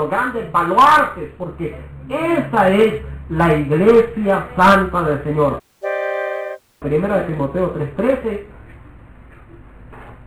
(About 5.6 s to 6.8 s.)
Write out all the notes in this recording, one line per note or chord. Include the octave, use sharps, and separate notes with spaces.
G4 C5 D5 D#5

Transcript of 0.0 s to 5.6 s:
los grandes baluartes, porque esa es la iglesia santa del Señor.